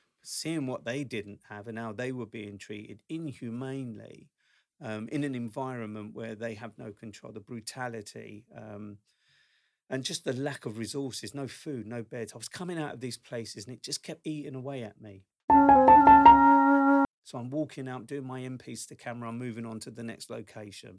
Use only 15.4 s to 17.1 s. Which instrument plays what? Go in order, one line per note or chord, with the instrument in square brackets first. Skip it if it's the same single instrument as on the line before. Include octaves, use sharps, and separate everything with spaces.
[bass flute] C#4 [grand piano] A5
[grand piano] G#5
[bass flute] C4
[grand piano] A5
[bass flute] D4
C#4
[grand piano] A5
A#5